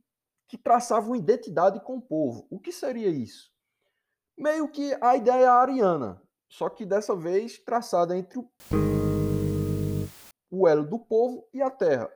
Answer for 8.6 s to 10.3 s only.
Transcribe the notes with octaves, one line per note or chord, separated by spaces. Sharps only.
G1 D#3 G#3